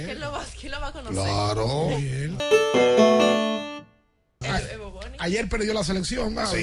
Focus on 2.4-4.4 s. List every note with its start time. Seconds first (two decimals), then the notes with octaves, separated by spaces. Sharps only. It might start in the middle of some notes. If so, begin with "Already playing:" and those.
Already playing: D4
2.51 A4
2.74 B2
2.97 A3
3.20 D4